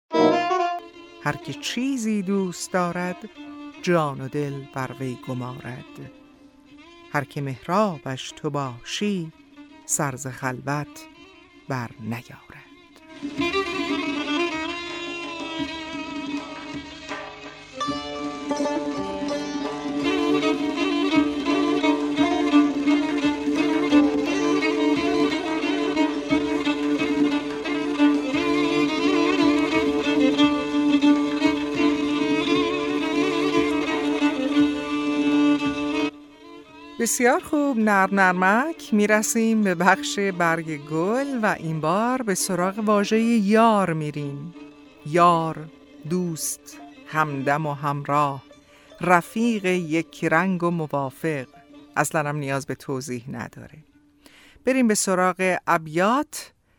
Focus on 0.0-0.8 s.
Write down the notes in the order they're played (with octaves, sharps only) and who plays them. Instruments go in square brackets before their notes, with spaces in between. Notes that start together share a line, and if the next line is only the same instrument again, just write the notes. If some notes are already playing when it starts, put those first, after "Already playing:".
[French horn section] B2 F#3 A#3 D#4 [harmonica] E4
[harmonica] F4
F#4
F4